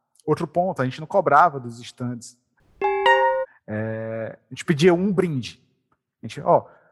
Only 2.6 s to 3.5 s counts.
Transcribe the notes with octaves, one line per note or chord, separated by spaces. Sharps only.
G4 G#5
C5 A#5